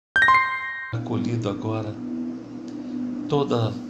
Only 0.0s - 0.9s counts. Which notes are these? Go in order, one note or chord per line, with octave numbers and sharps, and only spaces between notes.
G6
A#6
C6
C7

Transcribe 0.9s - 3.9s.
acolhido agora. Toda,